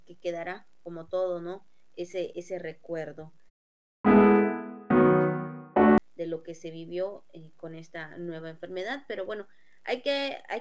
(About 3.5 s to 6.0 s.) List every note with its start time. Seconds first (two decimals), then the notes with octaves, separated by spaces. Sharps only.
4.04 G#3 B3 E4 A4
4.90 D#3 F#3 B3
5.76 A3 D4 F#4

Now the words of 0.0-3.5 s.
que quedará como todo, ¿no? Ese, ese recuerdo